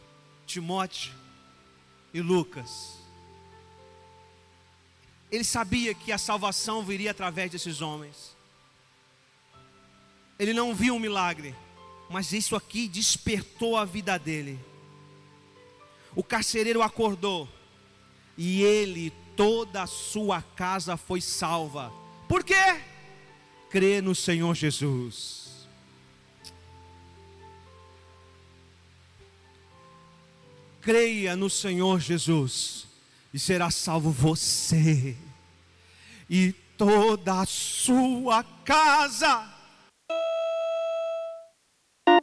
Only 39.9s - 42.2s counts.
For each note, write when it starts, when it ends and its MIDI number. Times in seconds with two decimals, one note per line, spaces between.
40.10 41.47 76
42.07 42.16 62
42.07 42.18 65
42.07 42.18 82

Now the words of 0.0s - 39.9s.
Timóteo e Lucas. Ele sabia que a salvação viria através desses homens. Ele não viu um milagre, mas isso aqui despertou a vida dele. O carcereiro acordou e ele, toda a sua casa foi salva. Por quê? Crê no Senhor Jesus. creia no Senhor Jesus e será salvo você e toda a sua casa.